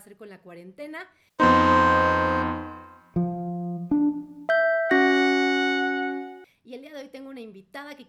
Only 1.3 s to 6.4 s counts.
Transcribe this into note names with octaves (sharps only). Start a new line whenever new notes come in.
F2 B3 D#4 C5
F3
D4
E5 G6
C#4 F#4 F#5 A#6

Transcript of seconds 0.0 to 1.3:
hacer con la cuarentena.